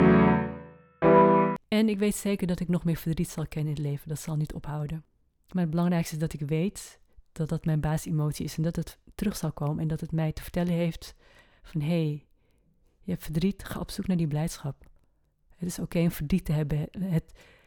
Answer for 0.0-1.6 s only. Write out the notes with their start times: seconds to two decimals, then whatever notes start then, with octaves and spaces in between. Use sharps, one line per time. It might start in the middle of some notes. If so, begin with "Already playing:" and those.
Already playing: E2 C#3 F#3 A3
1.02 E3 G3 B3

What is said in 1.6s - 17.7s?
En ik weet zeker dat ik nog meer verdriet zal kennen in het leven. Dat zal niet ophouden. Maar het belangrijkste is dat ik weet dat dat mijn basisemotie is en dat het terug zal komen en dat het mij te vertellen heeft van hé, hey, je hebt verdriet, ga op zoek naar die blijdschap. Het is oké om verdriet te hebben. Het,